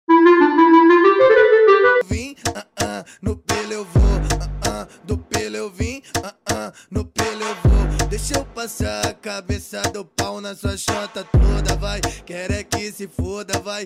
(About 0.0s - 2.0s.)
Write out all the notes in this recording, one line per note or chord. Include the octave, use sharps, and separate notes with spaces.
E4
F4
D4
E4
E4
F4
G4
C5
A4
B4
A4
G4
B4